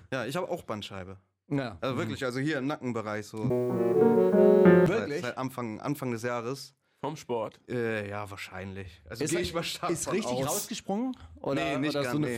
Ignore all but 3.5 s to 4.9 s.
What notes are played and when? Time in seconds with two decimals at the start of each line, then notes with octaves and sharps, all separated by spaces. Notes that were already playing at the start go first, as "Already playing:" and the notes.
Already playing: B2
3.69 A#2 F#3
3.91 D3
4.01 A#3
4.12 F#3
4.32 F#3 G#3
4.65 F3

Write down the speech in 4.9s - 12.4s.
Wirklich? Seit, seit Anfang, Anfang des Jahres. Vom Sport. Äh, ja, wahrscheinlich. Also Ist, gehe ich mal stark ist richtig aus. rausgesprungen? Oder, Nee, nicht oder ganz, so eine nee.